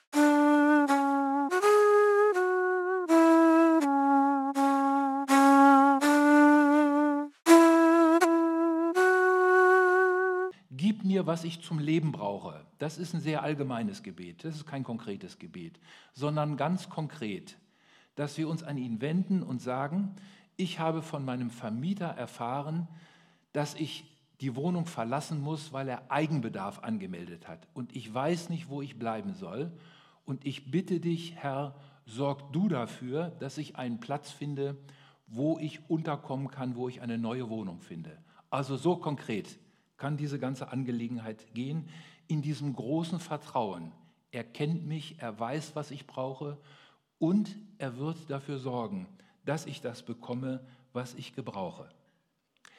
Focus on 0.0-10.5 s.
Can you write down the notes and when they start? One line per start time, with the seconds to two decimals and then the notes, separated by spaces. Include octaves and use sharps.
0.14 D4
0.88 C#4
1.50 F#4
1.61 G#4
2.34 F#4
3.08 E4
3.81 D4
3.84 C#4
4.54 C#4
5.28 C#4
6.01 D4
7.47 E4
8.21 F#4
8.24 E4
8.94 F#4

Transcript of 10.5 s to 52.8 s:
gib mir, was ich zum Leben brauche. Das ist ein sehr allgemeines Gebet, das ist kein konkretes Gebet, sondern ganz konkret, dass wir uns an ihn wenden und sagen, ich habe von meinem Vermieter erfahren, dass ich die Wohnung verlassen muss, weil er Eigenbedarf angemeldet hat. Und ich weiß nicht, wo ich bleiben soll. Und ich bitte dich, Herr, sorg du dafür, dass ich einen Platz finde, wo ich unterkommen kann, wo ich eine neue Wohnung finde. Also so konkret kann diese ganze Angelegenheit gehen, in diesem großen Vertrauen. Er kennt mich, er weiß, was ich brauche und er wird dafür sorgen, dass ich das bekomme, was ich gebrauche.